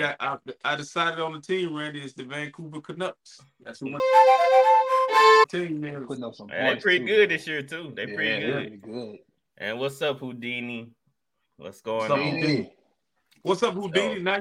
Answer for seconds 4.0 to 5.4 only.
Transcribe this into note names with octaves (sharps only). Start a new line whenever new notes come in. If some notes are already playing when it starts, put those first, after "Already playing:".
Already playing: C5
A5
G5
F5
G5
A5
C6
A4 C6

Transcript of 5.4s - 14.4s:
team is. Putting up some Hey, they points, pretty too, good man. this year too. They Yeah, pretty they're good. pretty good. And what's up, Houdini? What's going What's up, on? Houdini? What's up, Houdini? Now